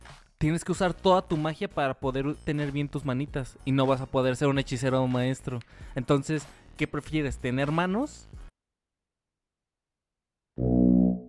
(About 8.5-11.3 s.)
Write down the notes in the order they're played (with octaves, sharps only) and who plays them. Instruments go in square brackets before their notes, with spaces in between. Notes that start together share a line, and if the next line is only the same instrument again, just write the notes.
[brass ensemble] B1